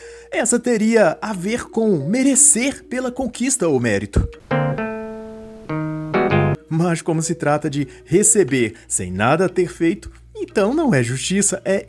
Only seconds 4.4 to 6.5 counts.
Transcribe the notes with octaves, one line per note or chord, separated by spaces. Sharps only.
D3 A#3 C4
A3
D#3
E3 G3 G#3 B3 F#4
G1 G#3 F4 G5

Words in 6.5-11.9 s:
Mas como se trata de receber sem nada ter feito, então não é justiça, é